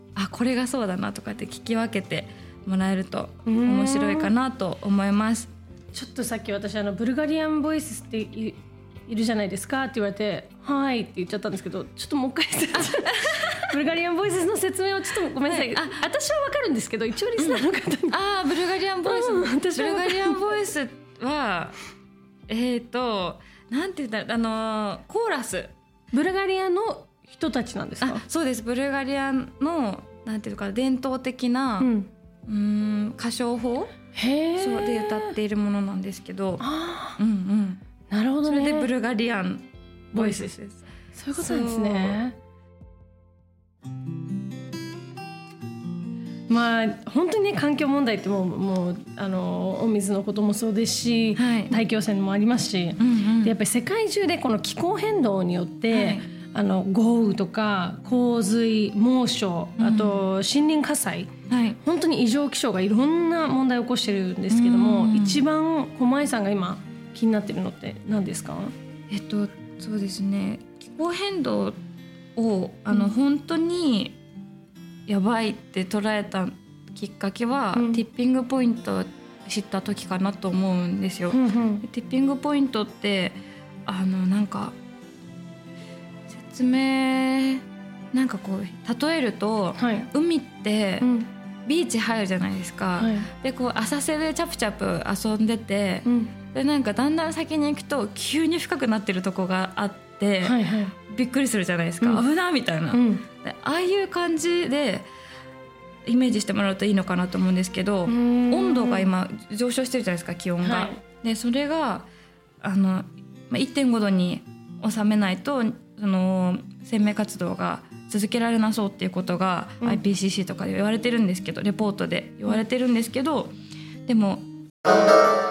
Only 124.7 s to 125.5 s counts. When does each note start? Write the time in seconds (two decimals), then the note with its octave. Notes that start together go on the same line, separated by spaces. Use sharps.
124.85 D#3 F#3 G#3 A3 D#4 E4
125.08 D#4 E4 G4 A4 A#4 C#5
125.24 D5